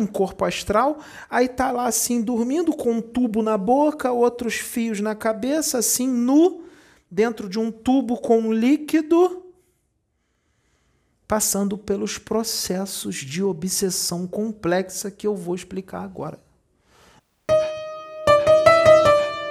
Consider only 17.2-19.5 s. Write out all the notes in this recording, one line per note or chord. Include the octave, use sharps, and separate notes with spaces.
D#5
D5
D#5
E5
D#5
D5